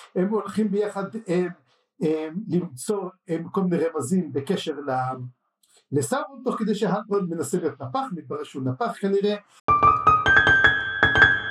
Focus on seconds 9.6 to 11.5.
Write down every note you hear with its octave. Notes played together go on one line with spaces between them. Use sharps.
D6
D6
D#6
D#6
G6
G#6
G6
G#6
G#6
G6
G#6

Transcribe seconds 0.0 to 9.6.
הם הולכים ביחד הם, הם, למצוא הם, כל מיני רמזים בקשר ל... לסאורון תוך כדי שהלברנד מנסה להיות נפח מתברר שהוא נפח כנראה